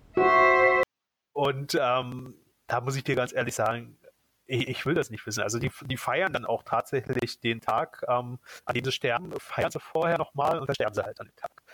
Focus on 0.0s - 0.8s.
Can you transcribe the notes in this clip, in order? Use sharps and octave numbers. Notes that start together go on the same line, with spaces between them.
F#4 C5 E5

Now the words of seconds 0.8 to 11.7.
Und ähm, da muss ich dir ganz ehrlich sagen, ich, ich will das nicht wissen. Also die, die feiern dann auch tatsächlich den Tag, ähm, an dem sie sterben, feiern sie vorher nochmal und dann sterben sie halt an dem Tag.